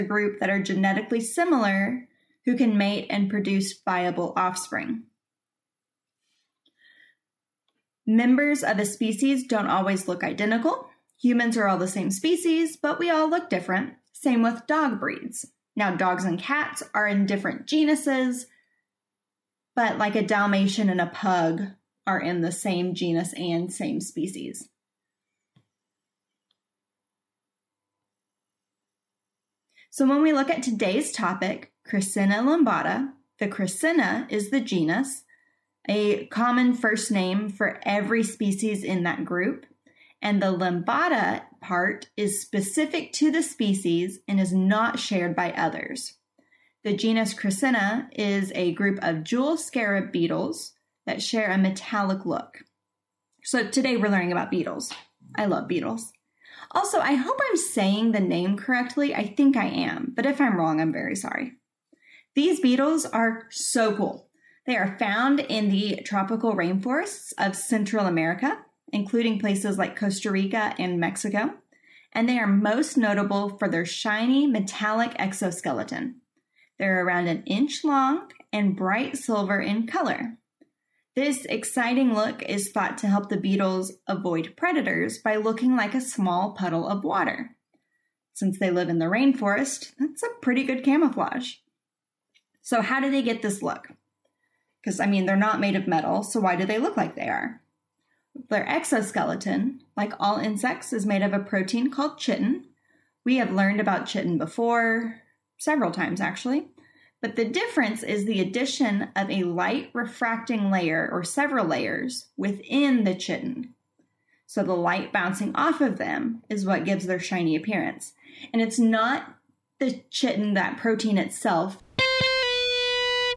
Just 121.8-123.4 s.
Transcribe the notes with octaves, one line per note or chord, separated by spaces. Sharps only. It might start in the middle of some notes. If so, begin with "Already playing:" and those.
C5
C5
B4